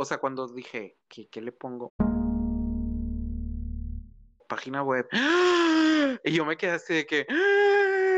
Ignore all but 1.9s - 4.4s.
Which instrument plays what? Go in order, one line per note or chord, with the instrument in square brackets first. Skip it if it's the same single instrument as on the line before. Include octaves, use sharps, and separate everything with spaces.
[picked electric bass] D1 G#3 A#3